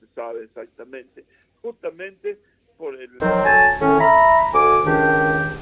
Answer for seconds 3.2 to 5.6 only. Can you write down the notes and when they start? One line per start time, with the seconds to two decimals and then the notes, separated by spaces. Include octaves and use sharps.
3.21 D#3 F3 F#3 C4
3.44 D2 C#5 G#5 A5
3.79 A2 D#3 C#4
4.00 E5 A#5 B5
4.54 D2 G#5 D6
4.85 C#2 D#3 D4 G4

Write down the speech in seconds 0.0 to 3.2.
se sabe exactamente, justamente por